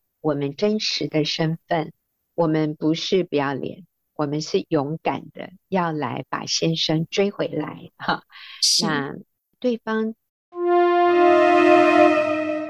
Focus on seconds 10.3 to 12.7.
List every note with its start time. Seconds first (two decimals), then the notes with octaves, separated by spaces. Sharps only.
10.54 F4
11.10 D#4 D#5 E5